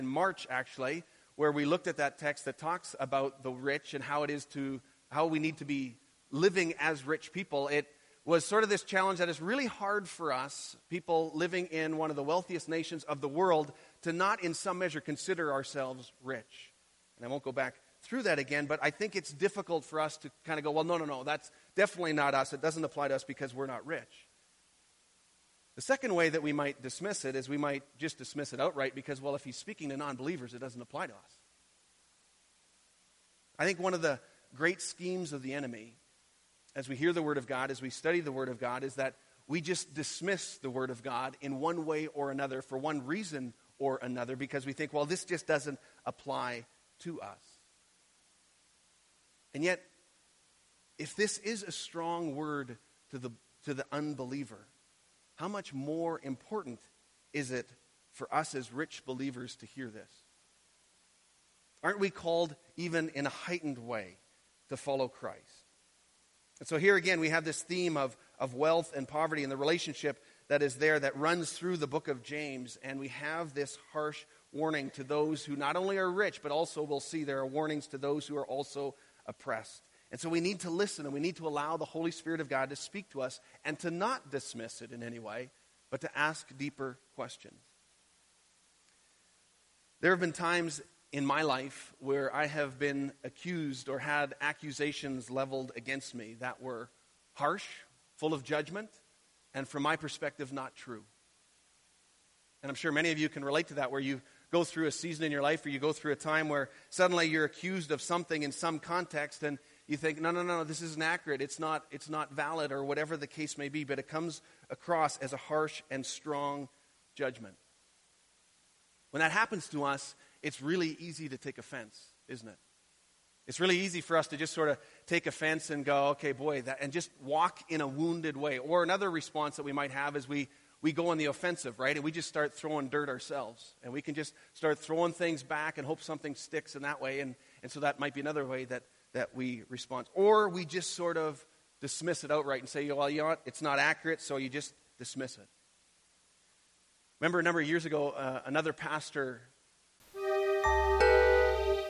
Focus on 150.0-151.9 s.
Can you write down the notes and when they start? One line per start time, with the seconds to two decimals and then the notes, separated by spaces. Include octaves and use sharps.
150.13 G4 D#5
150.64 C2 A5 D6 A#6
151.00 A4 B4 G#5 G6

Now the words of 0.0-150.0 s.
March actually, where we looked at that text that talks about the rich and how it is to, how we need to be living as rich people, it was sort of this challenge that is really hard for us, people living in one of the wealthiest nations of the world, to not in some measure consider ourselves rich. And I won't go back through that again, but I think it's difficult for us to kind of go, well, no, no, no, that's definitely not us. It doesn't apply to us because we're not rich. The second way that we might dismiss it is we might just dismiss it outright because, well, if he's speaking to non believers, it doesn't apply to us. I think one of the great schemes of the enemy, as we hear the Word of God, as we study the Word of God, is that we just dismiss the Word of God in one way or another for one reason or another because we think, well, this just doesn't apply to us. And yet, if this is a strong word to the, to the unbeliever, how much more important is it for us as rich believers to hear this? Aren't we called, even in a heightened way, to follow Christ? And so here again, we have this theme of, of wealth and poverty and the relationship that is there that runs through the book of James. And we have this harsh warning to those who not only are rich, but also we'll see there are warnings to those who are also oppressed. And so we need to listen and we need to allow the Holy Spirit of God to speak to us and to not dismiss it in any way, but to ask deeper questions. There have been times in my life where I have been accused or had accusations leveled against me that were harsh, full of judgment, and from my perspective, not true. And I'm sure many of you can relate to that, where you go through a season in your life or you go through a time where suddenly you're accused of something in some context and you think, no, no, no, this isn't accurate. It's not, it's not valid or whatever the case may be, but it comes across as a harsh and strong judgment. when that happens to us, it's really easy to take offense, isn't it? It's really easy for us to just sort of take offense and go, okay, boy, that, and just walk in a wounded way. Or another response that we might have is we, we go on the offensive, right? And we just start throwing dirt ourselves. And we can just start throwing things back and hope something sticks in that way. And, and so that might be another way that, that we respond. Or we just sort of dismiss it outright and say, well, you know what? It's not accurate, so you just dismiss it. Remember a number of years ago, uh, another pastor